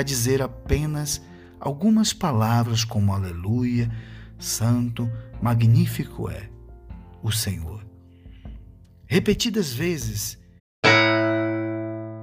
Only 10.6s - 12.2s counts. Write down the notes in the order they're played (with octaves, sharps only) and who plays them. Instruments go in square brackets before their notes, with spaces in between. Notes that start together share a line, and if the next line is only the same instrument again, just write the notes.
[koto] A2 E4 F#5 A#5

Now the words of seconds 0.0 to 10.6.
dizer apenas algumas palavras como Aleluia, Santo, Magnífico é o Senhor. Repetidas vezes,